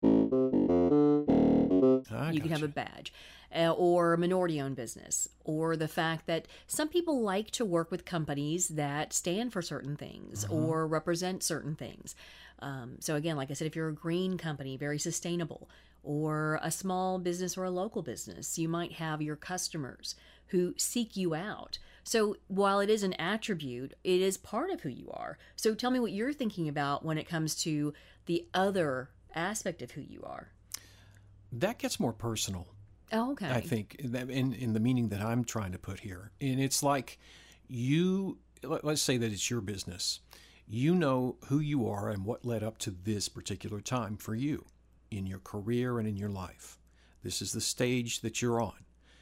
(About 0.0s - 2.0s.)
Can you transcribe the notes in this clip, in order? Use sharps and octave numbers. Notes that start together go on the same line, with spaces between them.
A1
C3
G1
F2
D3
D#1
F#2
C3